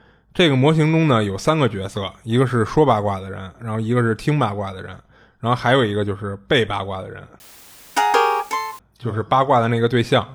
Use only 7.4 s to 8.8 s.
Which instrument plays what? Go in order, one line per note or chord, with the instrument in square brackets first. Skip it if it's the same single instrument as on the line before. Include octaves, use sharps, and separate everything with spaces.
[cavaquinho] G#4 F5 F#5 A#5
G4 G#4 A#4 C#5
A4 C6